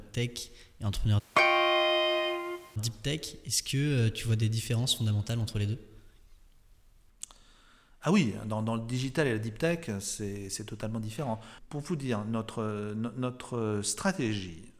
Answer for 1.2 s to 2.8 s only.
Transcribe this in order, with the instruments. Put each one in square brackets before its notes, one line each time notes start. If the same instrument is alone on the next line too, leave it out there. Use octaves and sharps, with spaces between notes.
[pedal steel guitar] F4 [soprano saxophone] D#5 [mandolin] G5 C#6